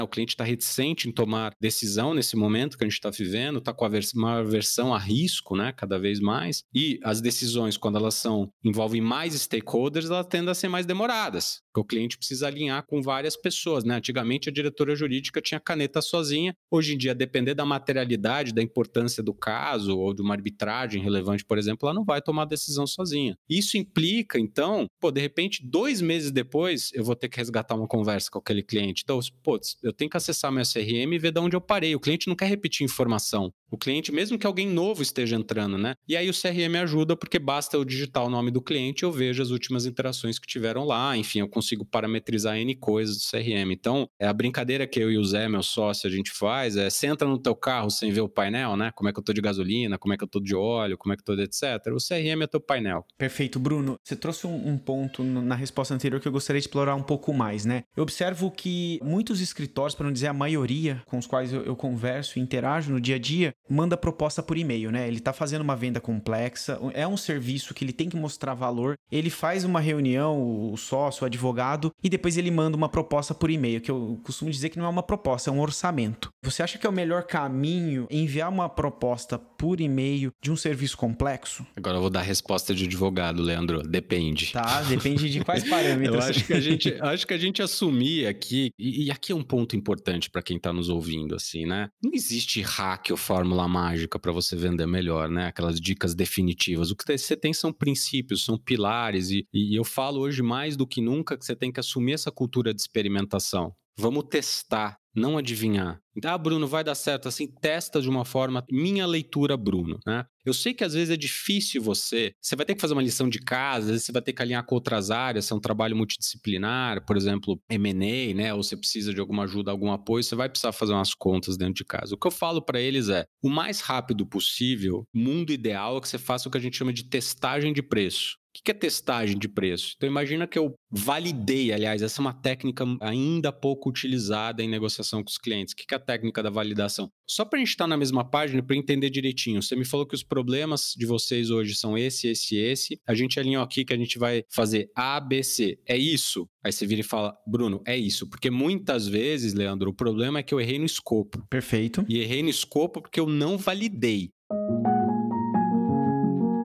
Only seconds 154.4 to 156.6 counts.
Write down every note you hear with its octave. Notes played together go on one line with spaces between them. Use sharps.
G#3 D#5
A#2
G#3 F#5
A#2
G#5
G#3
A#5
A#2
F#3 G#5
A#3
C#3
C#3
F#3
A#3